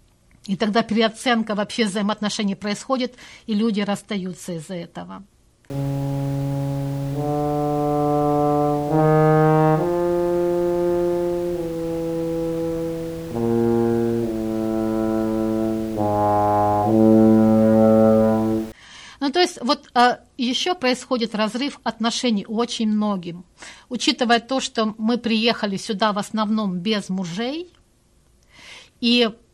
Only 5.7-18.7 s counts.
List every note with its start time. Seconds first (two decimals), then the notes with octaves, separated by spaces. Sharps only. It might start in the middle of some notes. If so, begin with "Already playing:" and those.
Already playing: C#3
7.12 D3
8.88 D#3
9.77 F3
11.53 E3
13.30 A#2
14.18 A2
15.95 G#2
16.83 A2